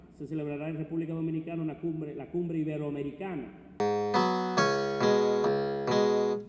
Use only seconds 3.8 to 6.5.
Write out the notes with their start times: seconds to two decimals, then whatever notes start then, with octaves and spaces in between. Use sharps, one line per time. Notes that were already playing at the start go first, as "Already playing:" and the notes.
Already playing: G#2
4.14 F#3 B3
4.57 C#2 C#4 C#5
5.01 B2 G#3
5.44 C#2
5.88 B2 G#3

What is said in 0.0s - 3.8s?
se celebrará en República Dominicana una cumbre, la cumbre iberoamericana.